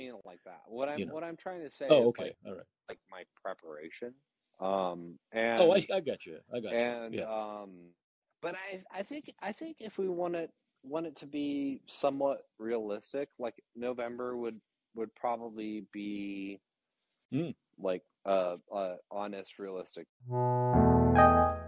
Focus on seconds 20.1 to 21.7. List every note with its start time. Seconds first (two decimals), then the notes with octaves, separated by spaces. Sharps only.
20.23 B2
20.73 E2 A3
21.15 D#5 G5 G#5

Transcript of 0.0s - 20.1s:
mean it like that. What I'm know. what I'm trying to say Oh, is like okay, all right. like my preparation, um, Oh, I I got you. I got you. and Yeah. um, but I I think I think if we want it want it to be somewhat realistic, like November would would probably be Mm. like a, a honest, realistic